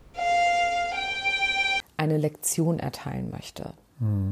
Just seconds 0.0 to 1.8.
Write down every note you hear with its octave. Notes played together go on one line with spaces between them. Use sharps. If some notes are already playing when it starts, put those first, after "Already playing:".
F5
G5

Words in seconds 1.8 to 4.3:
eine Lektion erteilen möchte.